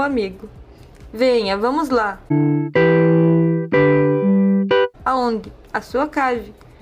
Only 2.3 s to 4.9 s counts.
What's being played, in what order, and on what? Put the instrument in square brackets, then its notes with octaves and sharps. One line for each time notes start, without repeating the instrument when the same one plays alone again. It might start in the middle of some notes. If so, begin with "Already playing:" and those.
Already playing: [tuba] D3 [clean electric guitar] E4 A4
[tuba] E3 [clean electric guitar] G4 B4
[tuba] D3 [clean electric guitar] G4 B4
[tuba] G3
[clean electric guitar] G4 B4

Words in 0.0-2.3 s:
amigo. Venha, vamos lá.